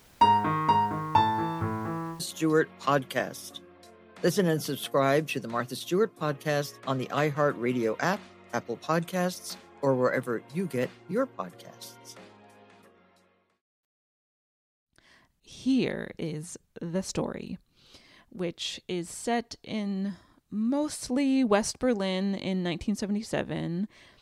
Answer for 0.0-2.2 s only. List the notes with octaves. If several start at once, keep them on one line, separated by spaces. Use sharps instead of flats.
G#2 A#5
D#3
G#2 A#5
D#3
A2 A5
E3
A2
E3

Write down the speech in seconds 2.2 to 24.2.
Stewart podcast. Listen and subscribe to the Martha Stewart podcast on the iHeartRadio app, Apple Podcasts, or wherever you get your podcasts. Here is the story, which is set in mostly West Berlin in 1977